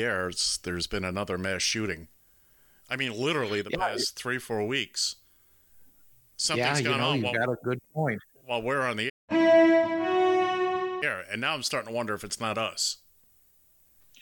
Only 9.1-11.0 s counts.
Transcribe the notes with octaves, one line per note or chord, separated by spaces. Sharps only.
E4
F#4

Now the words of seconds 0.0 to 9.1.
air, there's been another mass shooting? I mean, literally the Yeah, past three, four weeks. Something's yeah gone know on you while, got a good point while we're on the